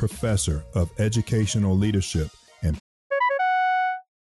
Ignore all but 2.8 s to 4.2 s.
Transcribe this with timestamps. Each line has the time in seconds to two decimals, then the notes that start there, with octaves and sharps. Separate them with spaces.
3.11 C#5
3.21 B5
3.30 C#5
3.39 F#5